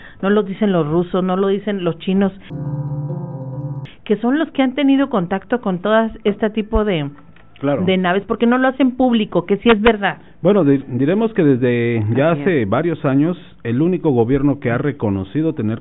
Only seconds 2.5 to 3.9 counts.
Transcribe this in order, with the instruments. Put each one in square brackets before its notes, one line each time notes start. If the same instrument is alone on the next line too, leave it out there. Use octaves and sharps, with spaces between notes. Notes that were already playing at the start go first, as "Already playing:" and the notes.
Already playing: [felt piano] D2 C3 F3
D2
D2
F3
C3
D2